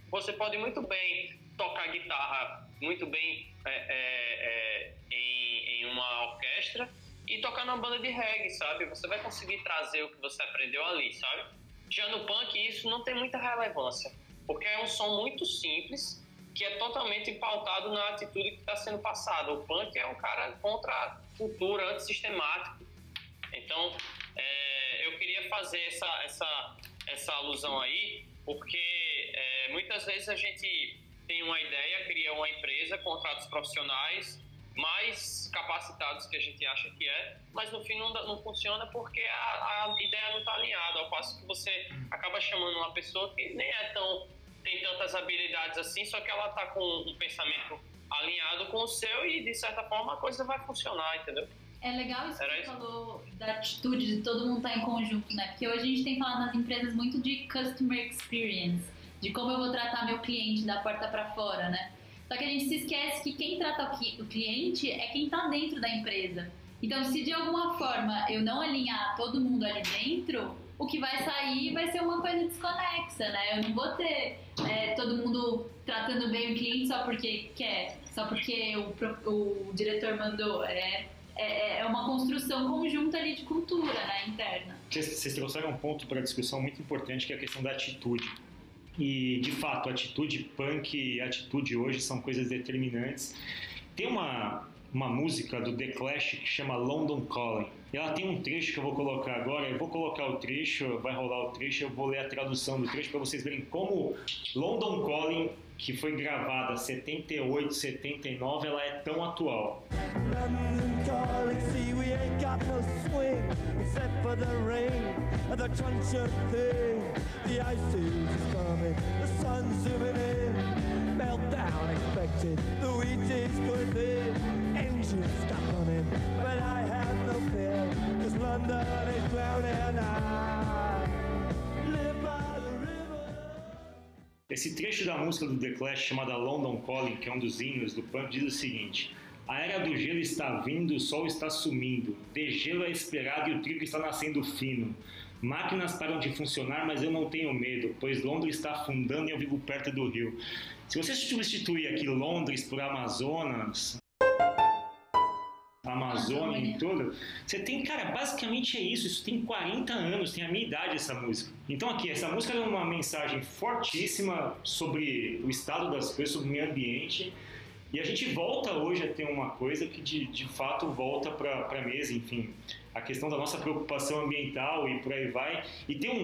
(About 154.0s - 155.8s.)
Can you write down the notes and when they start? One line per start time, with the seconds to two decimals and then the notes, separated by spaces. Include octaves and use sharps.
154.21 C5
154.40 F5
154.58 A5
155.14 B5